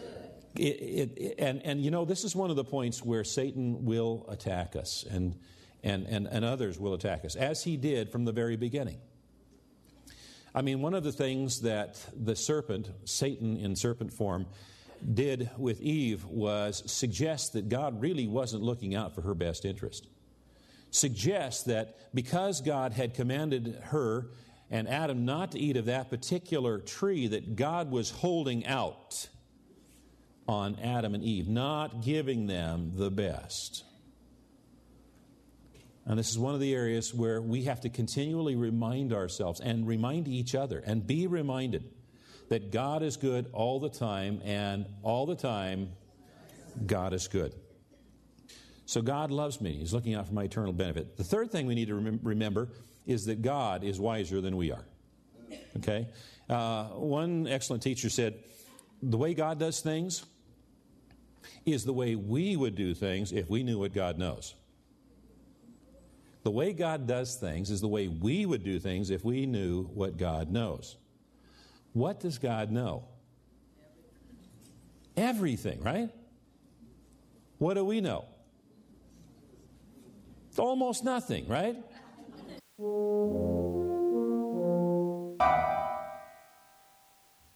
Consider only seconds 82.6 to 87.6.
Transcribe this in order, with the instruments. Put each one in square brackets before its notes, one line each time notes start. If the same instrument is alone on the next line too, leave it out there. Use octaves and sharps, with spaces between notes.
[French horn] G#3
F2
F4
A#3
F3
[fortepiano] D#5 E5 F#5 G5 B5 D6